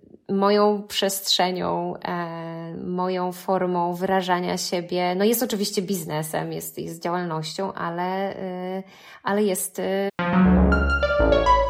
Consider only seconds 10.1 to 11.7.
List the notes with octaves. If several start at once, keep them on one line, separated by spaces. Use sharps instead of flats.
F3
F#3
D2
C#2
F6
F6
D5
A1
C#5
B5